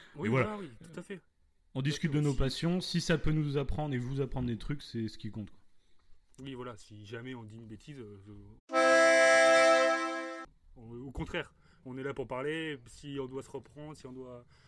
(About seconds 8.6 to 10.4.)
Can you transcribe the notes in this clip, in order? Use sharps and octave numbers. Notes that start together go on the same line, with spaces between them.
C4 E4